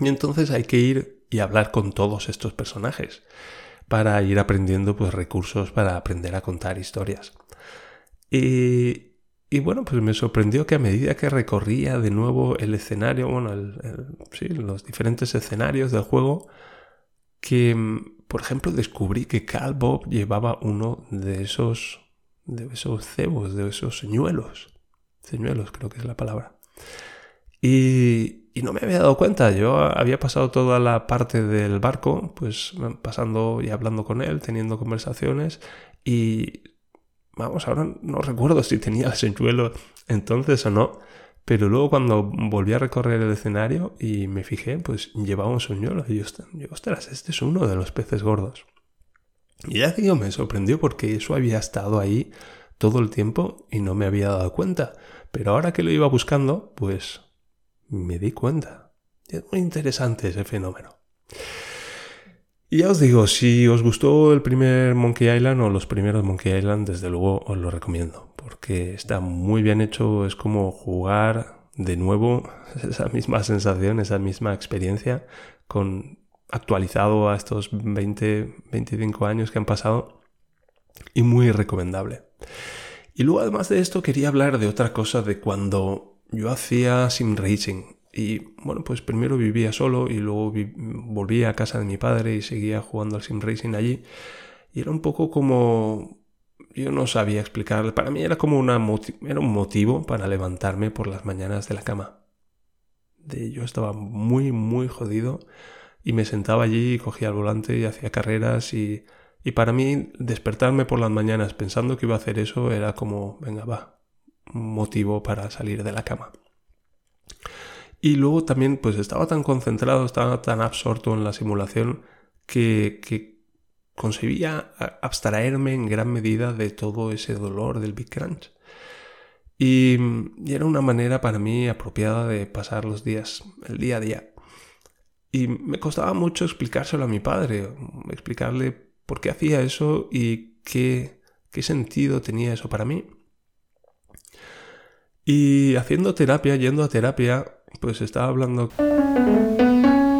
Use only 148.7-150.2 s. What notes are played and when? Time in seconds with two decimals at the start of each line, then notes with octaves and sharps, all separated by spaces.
148.79 D4
148.91 D4
148.98 C#4
149.16 B3
149.27 G#3
149.34 A3
149.59 B3
149.84 C#4